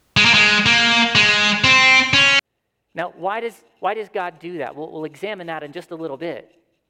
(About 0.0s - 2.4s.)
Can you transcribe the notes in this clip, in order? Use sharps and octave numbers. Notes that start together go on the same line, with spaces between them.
G#3
A#3
G#3
A#3
G#3
C4
C#4